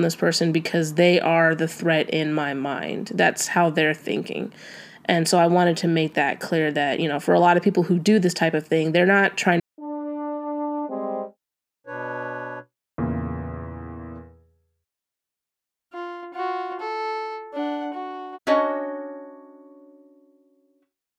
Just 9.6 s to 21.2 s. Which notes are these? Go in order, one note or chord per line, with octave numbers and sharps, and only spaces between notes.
D4
G3 G#3 C4
B2 D4 B4 C#5
E2 A#2 C#3
F4
F4 F#4
A4
D4 F#5
F#4
C#4 D4 F#4 C#5 D#5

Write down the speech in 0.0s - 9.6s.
on this person because they are the threat in my mind. That's how they're thinking. And so I wanted to make that clear that, you know, for a lot of people who do this type of thing, they're not trying